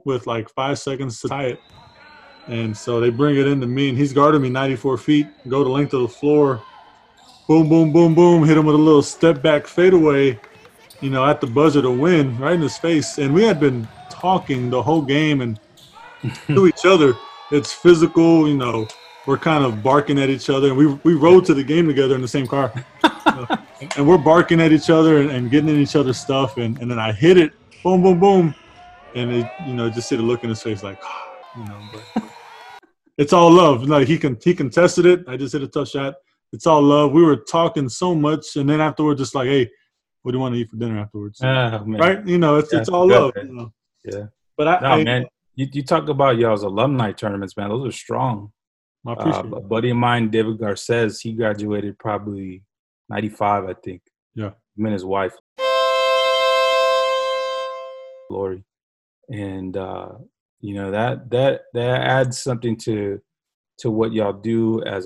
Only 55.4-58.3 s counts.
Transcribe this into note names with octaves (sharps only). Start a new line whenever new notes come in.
C5 E5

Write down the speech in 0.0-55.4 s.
with like five seconds to tie it, And so they bring it into me, and he's guarding me 94 feet. Go the length of the floor. Boom, boom, boom, boom. Hit him with a little step back fadeaway, you know, at the buzzer to win, right in his face. And we had been talking the whole game and to each other. It's physical, you know. We're kind of barking at each other, and we we rode to the game together in the same car, and we're barking at each other and, and getting in each other's stuff. And, and then I hit it, boom, boom, boom, and it, you know, just see the look in his face, like, ah. You know. But it's all love. Like he can he contested it. I just hit a tough shot. It's all love. We were talking so much, and then afterwards, just like, hey, what do you want to eat for dinner afterwards? Man. right? You know, it's Yeah, it's all love. You know? Yeah. But I, No, I, man. You, you talk about y'all's alumni tournaments, man. Those are strong. I Uh, appreciate a buddy of mine, David Garces, he graduated probably 95, I think. Yeah. Him and his wife,